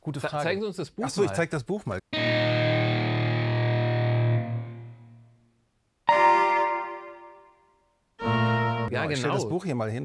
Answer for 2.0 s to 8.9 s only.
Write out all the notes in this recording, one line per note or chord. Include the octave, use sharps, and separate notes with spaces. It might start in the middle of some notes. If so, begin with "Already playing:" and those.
A#2 D#4
F4 G4 D5 A#5
A#2 A3 A#4